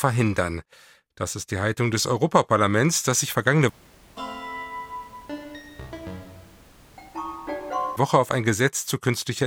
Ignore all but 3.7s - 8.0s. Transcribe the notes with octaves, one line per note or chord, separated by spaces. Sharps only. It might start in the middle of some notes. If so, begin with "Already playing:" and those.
A3 C4 F5 B5
D4
A#6
C2
E4
F#2
G5
E4 A5 A#5 C#6 D#6
D4 F#4 G#4 D5 G5 A5
C5 F#5 C6 C#6